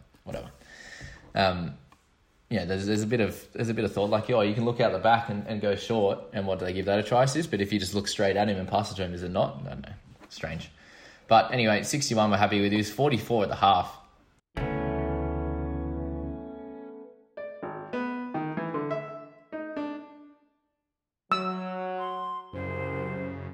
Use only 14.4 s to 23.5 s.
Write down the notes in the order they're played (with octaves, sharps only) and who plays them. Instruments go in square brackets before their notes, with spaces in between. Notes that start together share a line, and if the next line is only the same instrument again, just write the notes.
[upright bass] D2 C#3 [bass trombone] E3 [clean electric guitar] A3 B3 [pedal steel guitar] C#4
[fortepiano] D5
G#1
B3
D#3
E3
D3
E5
D#4
D4
[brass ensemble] F#3 [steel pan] E6
[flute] C6
[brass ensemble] C2 [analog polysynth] F#2 C#3 [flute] C5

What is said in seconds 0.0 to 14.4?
Whatever. Um, yeah, there's, there's a bit of there's a bit of thought like, oh, you can look out the back and, and go short, and what do they give that a try assist? But if you just look straight at him and pass it to him, is it not? I don't know. Strange. But anyway, 61 we're happy with. He was 44 at the half